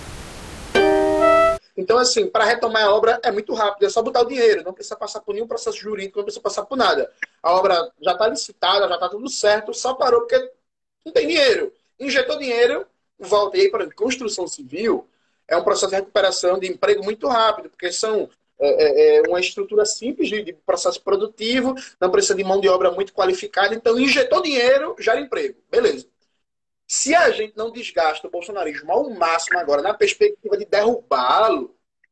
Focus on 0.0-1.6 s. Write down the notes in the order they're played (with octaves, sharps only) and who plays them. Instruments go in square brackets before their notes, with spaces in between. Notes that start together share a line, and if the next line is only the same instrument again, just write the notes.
[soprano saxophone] D#4 [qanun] G4 D5 G5
[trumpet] E5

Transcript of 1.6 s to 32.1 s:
Então, assim, para retomar a obra é muito rápido, é só botar o dinheiro, não precisa passar por nenhum processo jurídico, não precisa passar por nada. A obra já está licitada, já está tudo certo, só parou porque não tem dinheiro. Injetou dinheiro, volta. E aí, para construção civil, é um processo de recuperação de emprego muito rápido, porque são é, é, é, uma estrutura simples de, de, processo produtivo, não precisa de mão de obra muito qualificada, então injetou dinheiro, gera emprego. Beleza. Se a gente não desgasta o bolsonarismo ao máximo agora, na perspectiva de derrubá-lo,